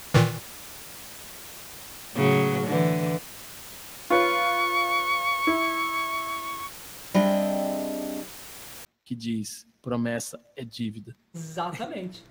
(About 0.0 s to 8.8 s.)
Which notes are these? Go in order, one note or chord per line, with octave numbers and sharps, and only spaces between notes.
A#2 D#3 E3
A2 C#3 F#3
D3 E3
F4 B4 C#5 C#6
E4
G3 C4 D4 G#4 D#5 E5